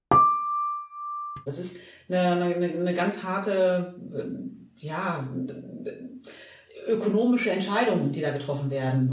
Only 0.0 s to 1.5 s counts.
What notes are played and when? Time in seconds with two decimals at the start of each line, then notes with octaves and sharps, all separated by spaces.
0.11 D6